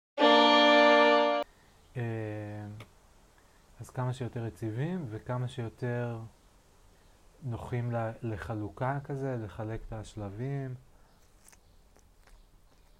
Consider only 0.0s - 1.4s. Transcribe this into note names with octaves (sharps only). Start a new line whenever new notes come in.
A#3 D4